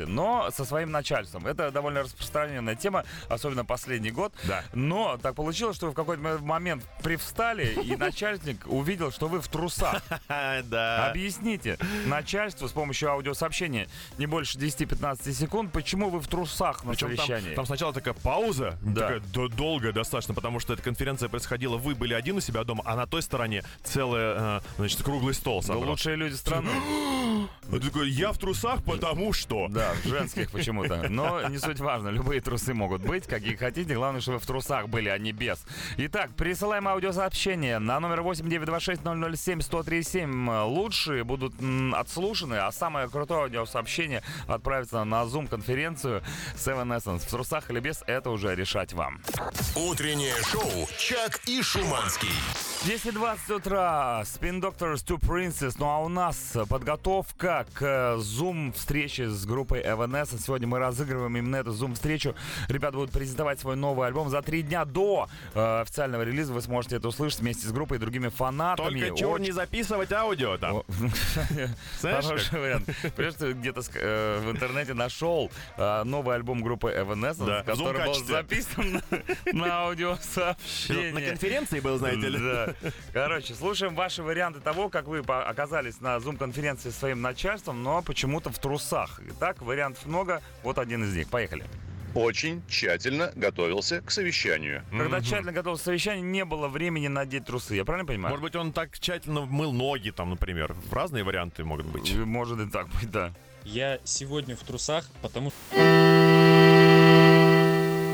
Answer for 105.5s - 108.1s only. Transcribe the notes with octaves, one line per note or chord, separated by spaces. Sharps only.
E3 G4